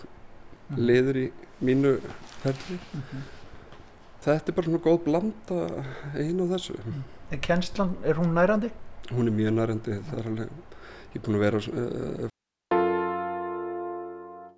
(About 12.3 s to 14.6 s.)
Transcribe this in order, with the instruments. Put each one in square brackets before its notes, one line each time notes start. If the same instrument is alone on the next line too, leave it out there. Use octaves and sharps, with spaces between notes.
[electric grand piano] F#2 F4 A4 A#4 A5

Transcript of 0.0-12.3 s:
mhm. liður í mínu ferli uh mhm. -huh. þetta er bara svona góð blanda einu og þessu Er kennslan, er hún nærandi? Hún er mjög nærandi, er alveg ég er búin að vera uh,